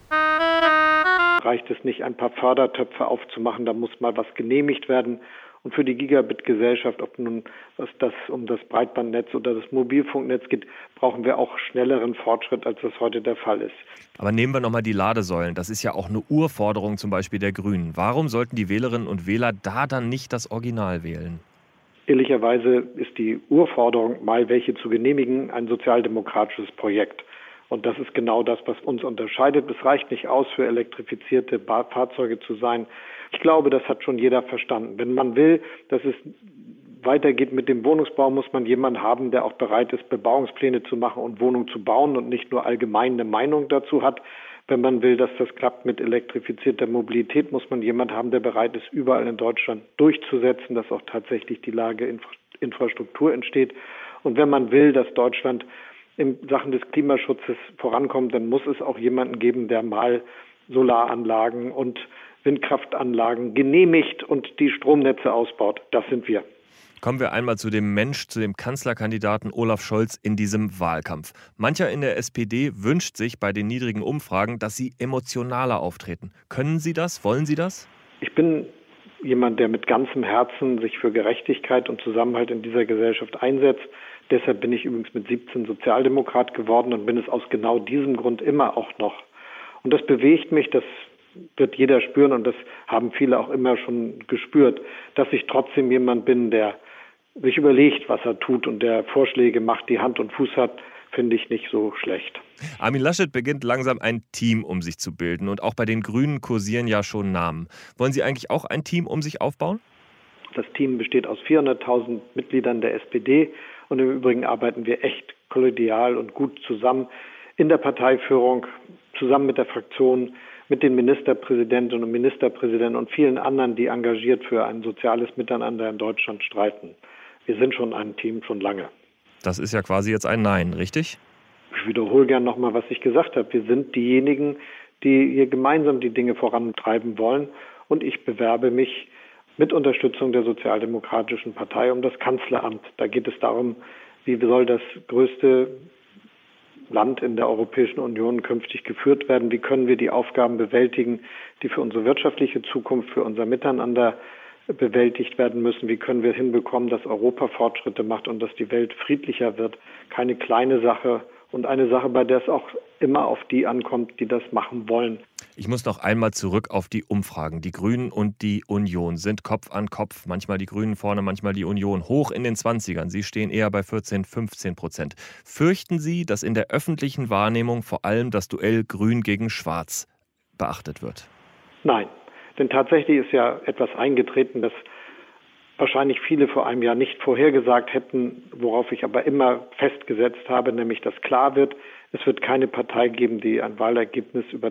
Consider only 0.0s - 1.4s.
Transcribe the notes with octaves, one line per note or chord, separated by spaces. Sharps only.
D#4
E4
E4
D#4
F#4
F4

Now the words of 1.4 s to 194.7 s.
reicht es nicht, ein paar Fördertöpfe aufzumachen. Da muss mal was genehmigt werden. Und für die Gigabit-Gesellschaft, ob nun was das um das Breitbandnetz oder das Mobilfunknetz geht, brauchen wir auch schnelleren Fortschritt, als das heute der Fall ist. Aber nehmen wir nochmal die Ladesäulen. Das ist ja auch eine Urforderung zum Beispiel der Grünen. Warum sollten die Wählerinnen und Wähler da dann nicht das Original wählen? Ehrlicherweise ist die Urforderung, mal welche zu genehmigen, ein sozialdemokratisches Projekt. Und das ist genau das, was uns unterscheidet. Es reicht nicht aus, für elektrifizierte Fahrzeuge zu sein. Ich glaube, das hat schon jeder verstanden. Wenn man will, dass es weitergeht mit dem Wohnungsbau, muss man jemanden haben, der auch bereit ist, Bebauungspläne zu machen und Wohnungen zu bauen und nicht nur allgemein eine Meinung dazu hat. Wenn man will, dass das klappt mit elektrifizierter Mobilität, muss man jemanden haben, der bereit ist, überall in Deutschland durchzusetzen, dass auch tatsächlich die Lage Infrastruktur entsteht. Und wenn man will, dass Deutschland in Sachen des Klimaschutzes vorankommt, dann muss es auch jemanden geben, der mal Solaranlagen und Windkraftanlagen genehmigt und die Stromnetze ausbaut. Das sind wir. Kommen wir einmal zu dem Mensch, zu dem Kanzlerkandidaten Olaf Scholz in diesem Wahlkampf. Mancher in der SPD wünscht sich bei den niedrigen Umfragen, dass Sie emotionaler auftreten. Können Sie das? Wollen Sie das? Ich bin jemand, der mit ganzem Herzen sich für Gerechtigkeit und Zusammenhalt in dieser Gesellschaft einsetzt. Deshalb bin ich übrigens mit 17 Sozialdemokrat geworden und bin es aus genau diesem Grund immer auch noch. Und das bewegt mich, das wird jeder spüren und das haben viele auch immer schon gespürt, dass ich trotzdem jemand bin, der sich überlegt, was er tut und der Vorschläge macht, die Hand und Fuß hat, finde ich nicht so schlecht. Armin Laschet beginnt langsam ein Team um sich zu bilden und auch bei den Grünen kursieren ja schon Namen. Wollen Sie eigentlich auch ein Team um sich aufbauen? Das Team besteht aus 400.000 Mitgliedern der SPD und im Übrigen arbeiten wir echt kollegial und gut zusammen in der Parteiführung, zusammen mit der Fraktion, mit den Ministerpräsidentinnen und Ministerpräsidenten und vielen anderen, die engagiert für ein soziales Miteinander in Deutschland streiten. Wir sind schon ein Team schon lange. Das ist ja quasi jetzt ein Nein, richtig? Ich wiederhole gern nochmal, was ich gesagt habe. Wir sind diejenigen, die hier gemeinsam die Dinge vorantreiben wollen. Und ich bewerbe mich mit Unterstützung der Sozialdemokratischen Partei um das Kanzleramt. Da geht es darum, wie soll das größte Land in der Europäischen Union künftig geführt werden? Wie können wir die Aufgaben bewältigen, die für unsere wirtschaftliche Zukunft, für unser Miteinander bewältigt werden müssen? Wie können wir hinbekommen, dass Europa Fortschritte macht und dass die Welt friedlicher wird? Keine kleine Sache und eine Sache, bei der es auch immer auf die ankommt, die das machen wollen. Ich muss noch einmal zurück auf die Umfragen. Die Grünen und die Union sind Kopf an Kopf. Manchmal die Grünen vorne, manchmal die Union. Hoch in den 20ern. Sie stehen eher bei 14, 15 Prozent. Fürchten Sie, dass in der öffentlichen Wahrnehmung vor allem das Duell Grün gegen Schwarz beachtet wird? Nein. Denn tatsächlich ist ja etwas eingetreten, das wahrscheinlich viele vor einem Jahr nicht vorhergesagt hätten, worauf ich aber immer festgesetzt habe, nämlich dass klar wird, es wird keine Partei geben, die ein Wahlergebnis über